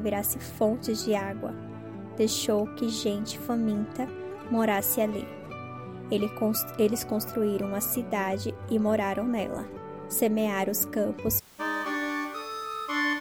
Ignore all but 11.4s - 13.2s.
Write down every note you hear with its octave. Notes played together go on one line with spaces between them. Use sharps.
G#3 D#4 D5
D4 G4 D5 C#6
A4 D#6
D4 D5 C6 C#6